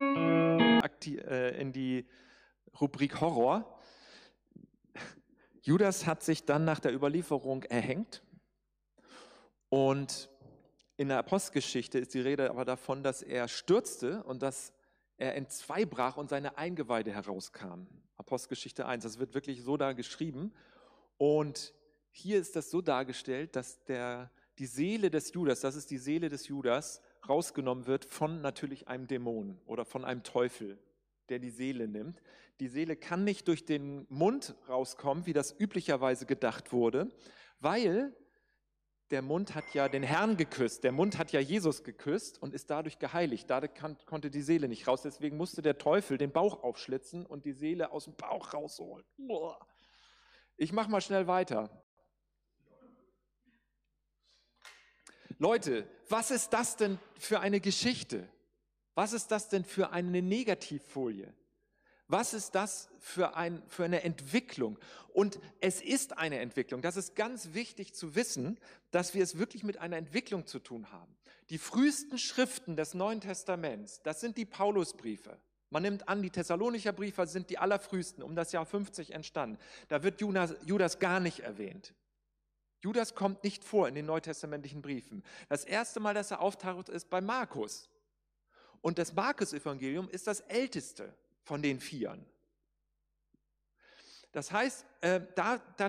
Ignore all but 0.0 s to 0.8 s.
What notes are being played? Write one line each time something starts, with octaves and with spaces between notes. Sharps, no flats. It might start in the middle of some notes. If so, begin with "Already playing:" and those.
Already playing: C#4 C#5
E3
A#3 G#4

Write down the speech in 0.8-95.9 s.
Akti äh, in die Rubrik Horror. Judas hat sich dann nach der Überlieferung erhängt und in der Apostelgeschichte ist die Rede aber davon, dass er stürzte und dass er entzwei brach und seine Eingeweide herauskam. Apostelgeschichte 1, das wird wirklich so da geschrieben. Und hier ist das so dargestellt, dass der, die Seele des Judas, das ist die Seele des Judas, rausgenommen wird von natürlich einem Dämon oder von einem Teufel, der die Seele nimmt. Die Seele kann nicht durch den Mund rauskommen, wie das üblicherweise gedacht wurde, weil der Mund hat ja den Herrn geküsst, der Mund hat ja Jesus geküsst und ist dadurch geheiligt. Kann, konnte die Seele nicht raus. Deswegen musste der Teufel den Bauch aufschlitzen und die Seele aus dem Bauch rausholen. Ich mache mal schnell weiter. Leute, was ist das denn für eine Geschichte? Was ist das denn für eine Negativfolie? Was ist das für, ein, für eine Entwicklung? Und es ist eine Entwicklung. Das ist ganz wichtig zu wissen, dass wir es wirklich mit einer Entwicklung zu tun haben. Die frühesten Schriften des Neuen Testaments, das sind die Paulusbriefe. Man nimmt an, die Thessalonicher Briefe sind die allerfrühesten, um das Jahr 50 entstanden. Da wird Judas, Judas gar nicht erwähnt. Judas kommt nicht vor in den neutestamentlichen Briefen. Das erste Mal, dass er auftaucht, ist bei Markus. Und das Markus-Evangelium ist das älteste von den Vieren. Das heißt, äh, da, da